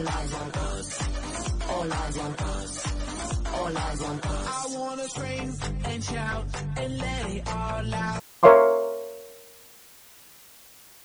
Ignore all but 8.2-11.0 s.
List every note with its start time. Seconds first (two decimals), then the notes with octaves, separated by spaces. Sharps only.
8.43 A#4 C#5 E5 F5 C6 D6